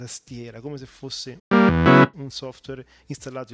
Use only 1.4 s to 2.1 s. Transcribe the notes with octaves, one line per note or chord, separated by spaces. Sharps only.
G3 A#3
E2
C#3 F#3 B3 E4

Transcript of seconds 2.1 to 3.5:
un software installato